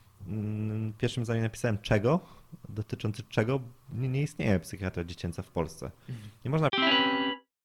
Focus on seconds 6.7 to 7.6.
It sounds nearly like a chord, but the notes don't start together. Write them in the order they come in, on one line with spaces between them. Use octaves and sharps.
G4 C4 E4 C#4 B4